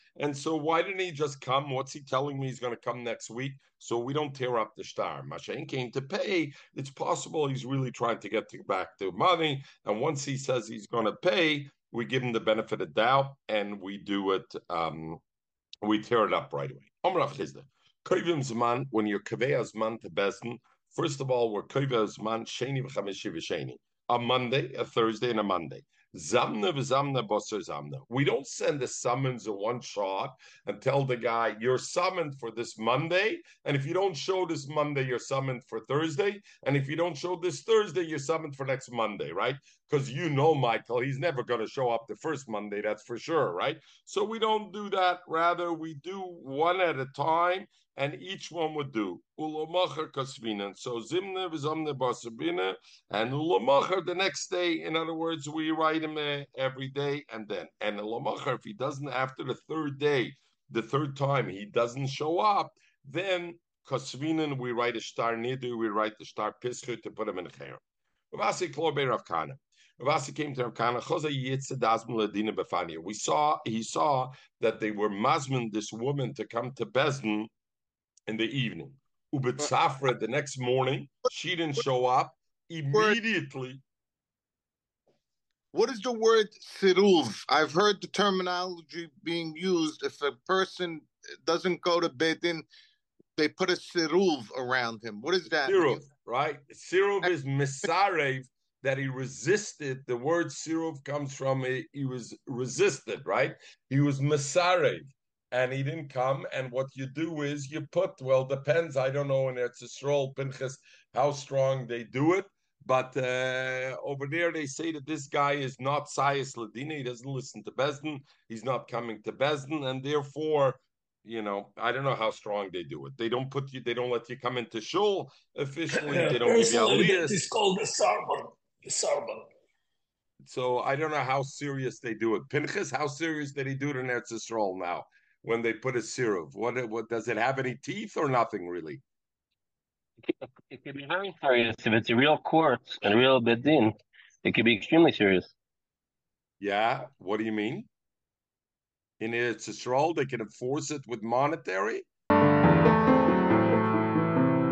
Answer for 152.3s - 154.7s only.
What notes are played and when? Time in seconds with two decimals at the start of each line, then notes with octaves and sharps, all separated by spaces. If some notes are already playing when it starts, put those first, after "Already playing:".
Already playing: G2 A3 D4
152.41 D3
152.63 E2
152.85 A3
153.07 C4
153.28 F#3
153.50 A2
153.72 A3
153.93 E4
154.15 E3
154.36 C3